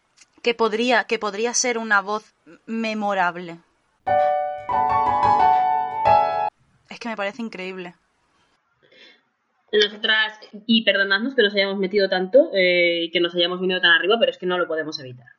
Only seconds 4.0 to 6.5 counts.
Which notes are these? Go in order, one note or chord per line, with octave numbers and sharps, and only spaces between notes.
D5 F#5
B5
F#5 A5
A5 C#6
G#5 B5
G#5 B5
F#5 A5
E5 G#5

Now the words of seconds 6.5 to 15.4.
Es que me parece increíble. Nosotras, y perdonadnos que nos hayamos metido tanto eh, y que nos hayamos venido tan arriba, pero es que no lo podemos evitar.